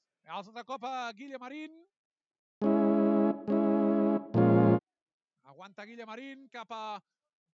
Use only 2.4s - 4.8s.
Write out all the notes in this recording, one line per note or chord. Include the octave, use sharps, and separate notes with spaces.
G#3 C#4 E4
G#3 C#4 E4
A#2 F3 G#3 C#4 F4